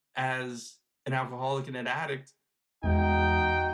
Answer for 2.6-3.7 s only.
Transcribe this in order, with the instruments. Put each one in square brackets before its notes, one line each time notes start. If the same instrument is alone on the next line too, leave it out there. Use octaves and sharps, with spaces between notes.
[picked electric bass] E2 G#3 [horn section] D#4 F#4 G5